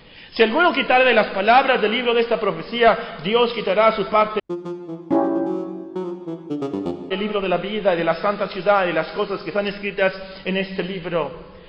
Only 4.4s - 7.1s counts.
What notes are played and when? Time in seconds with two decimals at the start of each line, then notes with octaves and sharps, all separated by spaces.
4.49 F3
4.65 F3
4.88 E3
5.11 F3 C#4 E4 G4
5.22 F#3
5.34 F3
5.45 F#3
5.95 F#3
6.04 F3
6.27 E3
6.50 D3
6.61 C#3
6.73 G2
6.85 F2